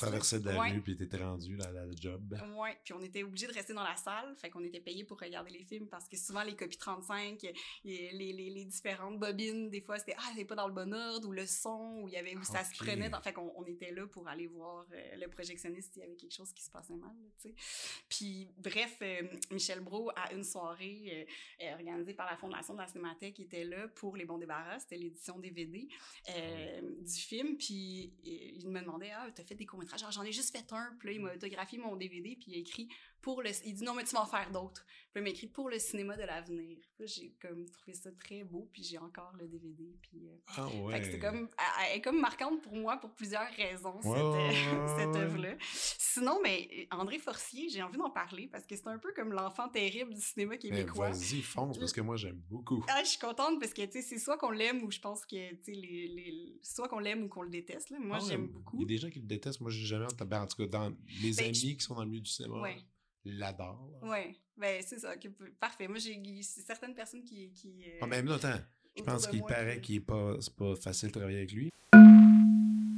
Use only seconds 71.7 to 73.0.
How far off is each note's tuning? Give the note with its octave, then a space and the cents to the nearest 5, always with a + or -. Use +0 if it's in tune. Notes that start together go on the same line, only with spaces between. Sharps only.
A3 -40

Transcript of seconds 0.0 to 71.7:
traversais de la Ouais. rue puis t'étais rendu là, la job. Ouais, puis on était obligé de rester dans la salle, fait qu'on était payé pour regarder les films parce que souvent les copies 35, et les, les, les différentes bobines, des fois c'était ah, c'est pas dans le bon ordre ou le son ou il y avait où ça se prenait, dans- fait qu'on on était là pour aller voir euh, le projectionniste s'il y avait quelque chose qui se passait mal, tu sais. Puis bref, euh, Michel Brault à une soirée euh, organisée par la Fondation de la Cinémathèque était là pour les bons débarras, c'était l'édition DVD euh, du film, puis il me demandait ah t'as fait des courts métrages, j'en ai juste fait un, puis là il m'a autographié mon DVD, puis il a écrit pour le, il dit non mais tu vas en faire d'autres, puis il m'a écrit pour le cinéma de l'avenir, puis j'ai comme trouvé ça très beau, puis j'ai encore le DVD, puis euh, Ah ouais. fait que c'était comme, elle- elle est comme marquante pour moi pour plusieurs raisons, cette, Ouais, ouais, ouais, cette ouais. œuvre-là. Sinon, mais André Forcier, j'ai envie d'en parler parce que c'est un peu comme l'enfant terrible du cinéma Mais québécois. vas-y, fonce, parce que moi, j'aime beaucoup. Ah, je suis contente parce que, tu sais, c'est soit qu'on l'aime ou je pense que, tu sais, les, les... soit qu'on l'aime ou qu'on le déteste, là. Moi, Ah j'aime Il beaucoup. y a des gens qui le détestent. Moi, j'ai jamais entendu. ben, en tout cas, dans les Ben, amis je- qui sont dans le milieu du cinéma, Ouais. L'adorent. là. Ouais, ben c'est ça. que- parfait. Moi, j'ai certaines personnes qui... qui euh, Ah, même là, attends. Je pense qu'il paraît qui- qu'il est pas, c'est pas facile de travailler avec lui,